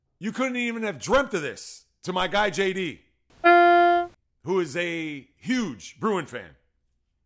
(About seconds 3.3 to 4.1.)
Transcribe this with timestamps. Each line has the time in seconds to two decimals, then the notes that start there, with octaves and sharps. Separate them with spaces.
3.45 F4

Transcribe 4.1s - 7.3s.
who is a huge Bruin fan.